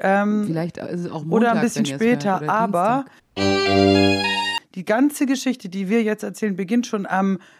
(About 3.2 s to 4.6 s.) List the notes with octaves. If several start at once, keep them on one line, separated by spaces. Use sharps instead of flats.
G2 G4
G2 F5
G#5
A#5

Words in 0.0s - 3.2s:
Ähm, Vielleicht ist es auch Montag, oder ein bisschen es später. hört, aber